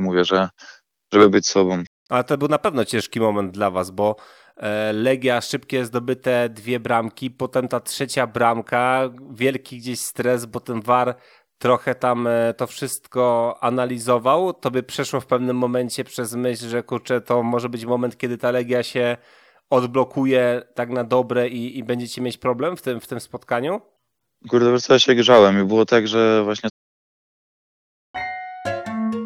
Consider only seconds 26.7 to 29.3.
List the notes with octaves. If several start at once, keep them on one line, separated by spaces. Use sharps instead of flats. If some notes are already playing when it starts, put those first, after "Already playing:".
F#5 A#6 C7
F4 C#5 E5 F5
A3
A#4